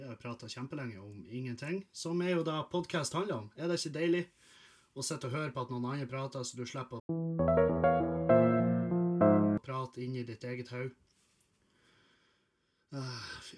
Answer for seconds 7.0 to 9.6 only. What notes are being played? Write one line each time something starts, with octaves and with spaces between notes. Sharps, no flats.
E3
E2 C#5
E5
A#4 C#5
E2
C#5 F5
E3
A#2 C5 E5
F3
F3
G#2 C5 E5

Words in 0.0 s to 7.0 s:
har prata kjempelenge om ingenting, som er jo da podkast handler om. Er det ikke deilig? å sitte og høre på at noen andre prater, så du slipper